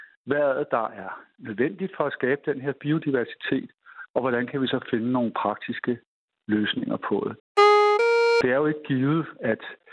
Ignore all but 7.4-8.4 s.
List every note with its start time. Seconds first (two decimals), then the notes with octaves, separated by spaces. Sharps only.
7.58 G#4
7.99 A#4